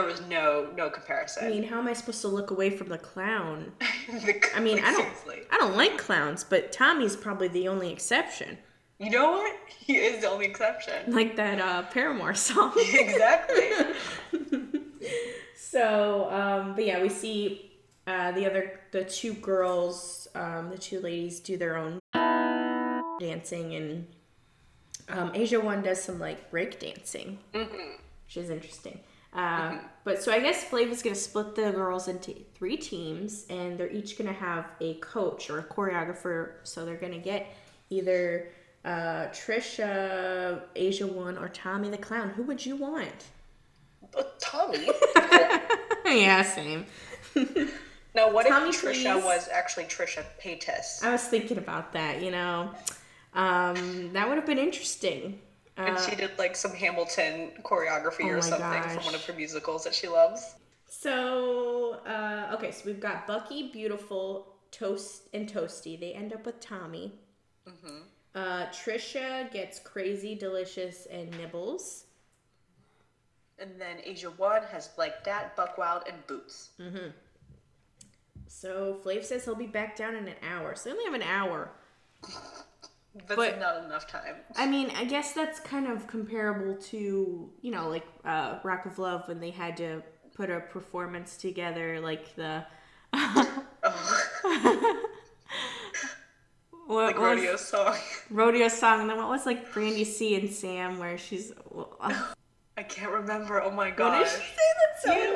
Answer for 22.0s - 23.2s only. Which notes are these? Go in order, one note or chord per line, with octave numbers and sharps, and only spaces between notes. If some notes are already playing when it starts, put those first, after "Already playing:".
B3 D#4 E4 A5